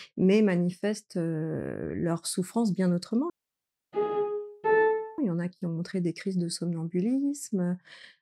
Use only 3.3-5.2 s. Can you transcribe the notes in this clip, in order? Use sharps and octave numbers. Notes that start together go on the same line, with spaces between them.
G#4
A4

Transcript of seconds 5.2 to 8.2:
Il y en a qui ont montré des crises de somnambulisme,